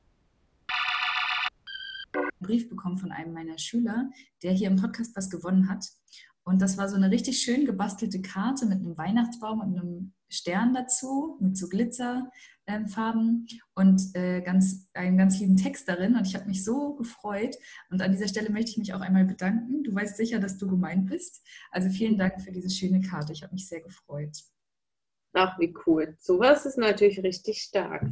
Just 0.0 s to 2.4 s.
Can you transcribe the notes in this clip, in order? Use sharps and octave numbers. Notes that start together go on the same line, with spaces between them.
F#5 A5 B5 D6 D#6 F6
G6
D4 F#4 B4 C5